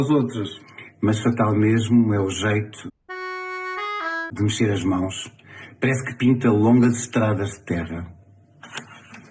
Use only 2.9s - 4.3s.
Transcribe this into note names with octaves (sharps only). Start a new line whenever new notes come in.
F#4
G#4
E4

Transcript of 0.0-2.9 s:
os outros. Mas fatal mesmo é o jeito